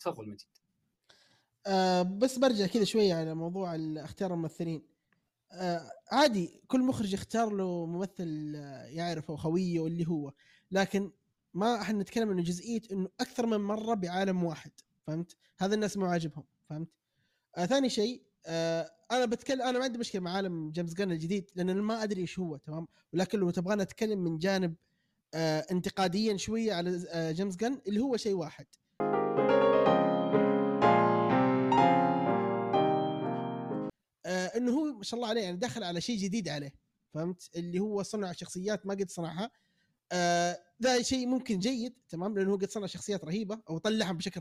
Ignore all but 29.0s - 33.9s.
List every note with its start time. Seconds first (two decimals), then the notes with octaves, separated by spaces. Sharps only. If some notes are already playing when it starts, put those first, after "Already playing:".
Already playing: D#3 G#3 C4 F4 G#4
29.13 G4 A#4
29.37 C#3 G#3 C4 G#4 C5
29.49 A#4 C#5
29.61 A#4 C#5
29.73 C5 D#5
29.85 C#3 F3 G#3 C4 D#5 G5
30.33 C#3 G#3 C4
30.82 A#2 F3 G#3 F5 G#5
31.30 C3 G3 C4
31.72 A#5
31.77 C#3 F3 C4 F5 G#5
32.26 A#2 G3 A#3
32.73 C3 D#3 G3 D#5 G5
33.22 C3 F3 A#3
33.70 D#3 G#3 C4